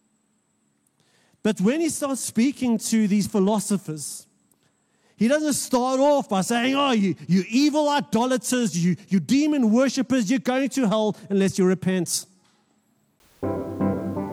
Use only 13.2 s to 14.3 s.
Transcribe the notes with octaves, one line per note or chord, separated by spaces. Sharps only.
G2 G3 C4 E4
G2 G3 C4 E4
G3 D4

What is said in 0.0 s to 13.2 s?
But when he starts speaking to these philosophers, he doesn't start off by saying, Oh, you, you evil idolaters, you, you demon worshippers, you're going to hell unless you repent.